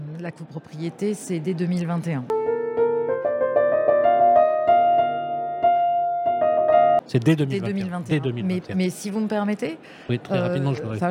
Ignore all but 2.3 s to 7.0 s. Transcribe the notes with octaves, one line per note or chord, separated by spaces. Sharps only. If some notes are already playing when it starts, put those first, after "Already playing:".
Already playing: A4
A#4
A#4
C5
D5
C5
D5
D#5
D5
F5
F5
D#5
F5
F5
F5
F5
D#5
D#5
D#5
F5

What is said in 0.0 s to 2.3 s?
la copropriété, c'est dès 2021.